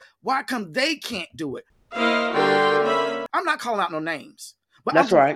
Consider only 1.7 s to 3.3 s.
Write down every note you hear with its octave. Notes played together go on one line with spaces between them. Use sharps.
A#3 E4 C5 D#5 F5
D3 G3 F#4 A#4 G5 C6
A#3 C#4 E5 B5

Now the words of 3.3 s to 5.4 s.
I'm not calling out no names, but that's right.